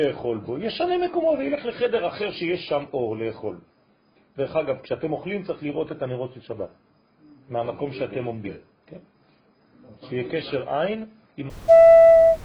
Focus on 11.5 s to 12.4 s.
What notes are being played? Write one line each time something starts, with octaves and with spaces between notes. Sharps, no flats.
E5